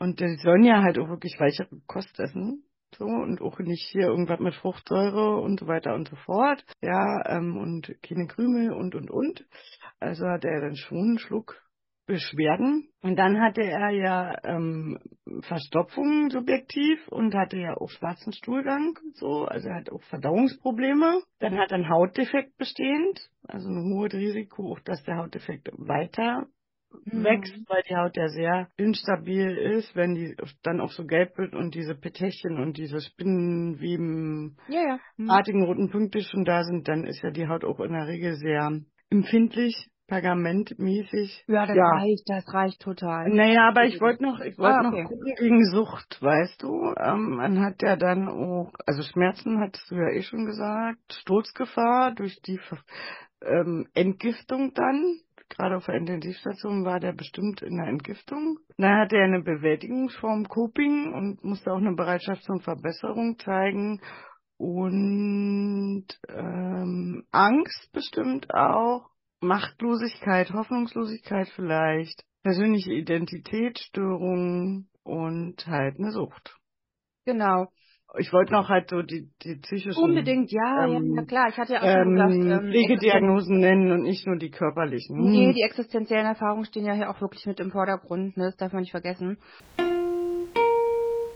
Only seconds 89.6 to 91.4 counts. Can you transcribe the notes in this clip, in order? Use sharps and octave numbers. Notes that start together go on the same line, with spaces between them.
F4
A#4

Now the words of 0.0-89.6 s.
Und die sollen ja halt auch wirklich weichere Kost essen. So, und auch nicht hier irgendwas mit Fruchtsäure und so weiter und so fort. Ja, ähm, und keine Krümel und, und, und. Also hatte er dann schon einen Schluck Beschwerden. Und dann hatte er ja ähm, Verstopfung subjektiv und hatte ja auch schwarzen Stuhlgang, so, also er hat auch Verdauungsprobleme. Dann hat er einen Hautdefekt bestehend, also ein hohes Risiko, auch dass der Hautdefekt weiter wächst, weil die Haut ja sehr instabil ist, wenn die dann auch so gelb wird und diese Petechien und diese Spinnenwebenartigen Ja, ja. Mhm. roten Punkte schon da sind, dann ist ja die Haut auch in der Regel sehr empfindlich, pergamentmäßig. Ja, das Ja. reicht, das reicht total. Naja, aber ich wollte noch, ich wollte Ah, okay. noch gucken gegen Sucht, weißt du. Ähm, man hat ja dann auch, also Schmerzen hattest du ja eh schon gesagt, Sturzgefahr durch die ähm, Entgiftung dann. Gerade auf der Intensivstation war der bestimmt in der Entgiftung. Dann hatte er eine Bewältigungsform Coping und musste auch eine Bereitschaft zur Verbesserung zeigen. Und ähm, Angst bestimmt auch. Machtlosigkeit, Hoffnungslosigkeit vielleicht, persönliche Identitätsstörungen und halt eine Sucht. Genau. Ich wollte noch halt so die, die psychischen Unbedingt, ja, ja, ähm, ja, klar. Ich hatte ja auch schon gesagt, ähm, ähm, Pflegediagnosen nennen und nicht nur die körperlichen. Nee, die existenziellen Erfahrungen stehen ja hier auch wirklich mit im Vordergrund, ne? das darf man nicht vergessen.